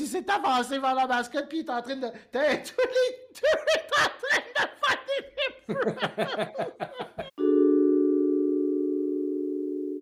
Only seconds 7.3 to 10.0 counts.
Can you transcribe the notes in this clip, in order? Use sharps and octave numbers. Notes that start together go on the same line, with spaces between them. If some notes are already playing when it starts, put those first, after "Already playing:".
D4 F#4 G#4 A4